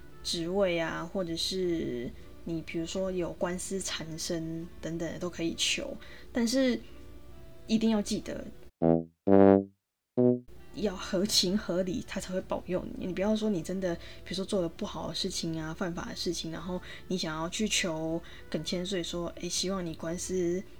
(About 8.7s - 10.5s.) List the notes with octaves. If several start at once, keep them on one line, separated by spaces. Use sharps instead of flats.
E2
G2
B2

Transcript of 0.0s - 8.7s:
职位啊，或者是你比如说有官司缠身等等都可以求，但是一定要记得。